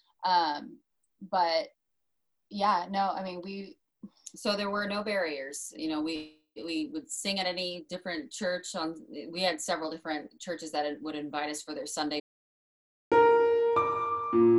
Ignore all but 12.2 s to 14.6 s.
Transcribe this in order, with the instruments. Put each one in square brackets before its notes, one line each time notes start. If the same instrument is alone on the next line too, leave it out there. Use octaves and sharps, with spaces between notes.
[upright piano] A#4
D6
A#2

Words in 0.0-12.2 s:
um, but yeah, no, I mean, we, so there were no barriers, you know, we, we would sing at any different church on we had several different churches that would invite us for their sunday